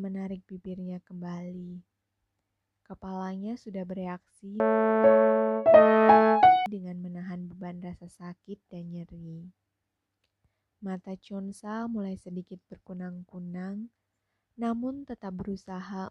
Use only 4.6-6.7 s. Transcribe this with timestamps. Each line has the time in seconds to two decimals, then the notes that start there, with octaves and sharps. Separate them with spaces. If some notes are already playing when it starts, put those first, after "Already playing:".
Already playing: A3 C#5
5.04 C#5
5.66 E5
5.73 A3 D#5
6.09 G#5
6.43 F#5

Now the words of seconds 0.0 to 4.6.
menarik bibirnya kembali. Kepalanya sudah bereaksi